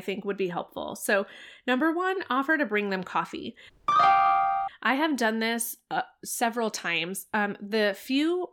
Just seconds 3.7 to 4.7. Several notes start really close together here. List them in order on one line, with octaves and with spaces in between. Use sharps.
D6 G6 D#6 F5 G5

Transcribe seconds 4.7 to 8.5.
I have done this uh, several times. Um, the few